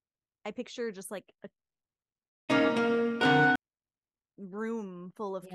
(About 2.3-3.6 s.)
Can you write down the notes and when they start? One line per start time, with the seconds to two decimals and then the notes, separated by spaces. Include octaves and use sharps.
2.50 A#3 C#4 D#4
2.77 A#3
3.21 D3 C4 A#4 F#5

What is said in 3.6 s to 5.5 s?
room full of Yeah.